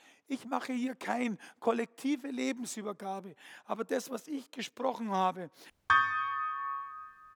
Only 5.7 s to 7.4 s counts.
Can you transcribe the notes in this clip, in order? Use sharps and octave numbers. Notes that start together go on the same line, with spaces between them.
C#6 D#6 G6 A6